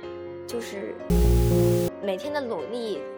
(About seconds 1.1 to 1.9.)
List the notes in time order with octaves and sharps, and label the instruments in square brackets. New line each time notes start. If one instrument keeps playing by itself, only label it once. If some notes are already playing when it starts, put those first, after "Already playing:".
Already playing: [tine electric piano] A#1 F3 G#4
A#2
F3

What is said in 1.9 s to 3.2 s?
每天的努力